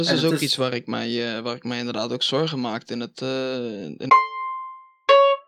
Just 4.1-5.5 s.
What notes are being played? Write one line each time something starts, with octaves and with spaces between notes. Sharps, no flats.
C6
C#5